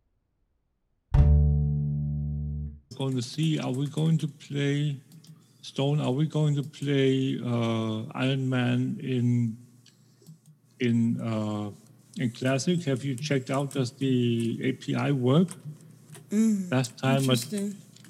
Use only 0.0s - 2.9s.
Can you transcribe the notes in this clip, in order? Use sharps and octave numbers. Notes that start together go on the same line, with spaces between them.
D2 D3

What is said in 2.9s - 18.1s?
going to see. Are we going to play Stone? Are we going to play uh, Iron Man in in uh, in Classic? Have you checked out does the API work? Mm, Last time I.